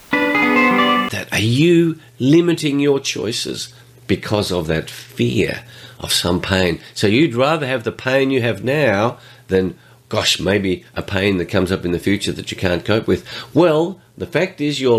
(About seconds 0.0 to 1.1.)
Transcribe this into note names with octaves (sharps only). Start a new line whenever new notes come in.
D4 B4
G#4
B3
C5
G3
D5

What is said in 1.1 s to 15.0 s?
that. Are you limiting your choices because of that fear of some pain? So you'd rather have the pain you have now than, gosh, maybe a pain that comes up in the future that you can't cope with. Well, the fact is, your